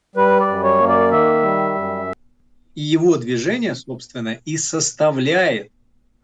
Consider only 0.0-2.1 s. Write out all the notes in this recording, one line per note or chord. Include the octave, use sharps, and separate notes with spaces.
G3 B4
D5
F#2
C#5
A#3
D5
D#3 E5
G3
F#2